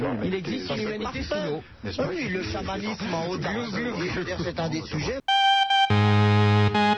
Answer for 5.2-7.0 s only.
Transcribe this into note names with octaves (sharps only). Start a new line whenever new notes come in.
G5
G5
G#2
G#3